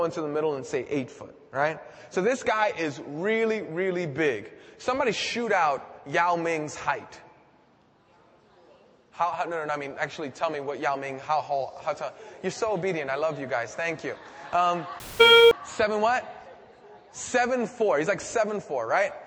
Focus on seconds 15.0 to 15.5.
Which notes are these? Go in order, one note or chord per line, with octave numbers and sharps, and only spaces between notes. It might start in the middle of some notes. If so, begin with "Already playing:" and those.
A#4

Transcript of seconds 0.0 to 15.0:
into the middle and say eight foot, right? So this guy is really, really big. Somebody shoot out Yao Ming's height. How, how, no, no, no, I mean, actually tell me what Yao Ming, how, how, how tall. You're so obedient. I love you guys. Thank you. Um,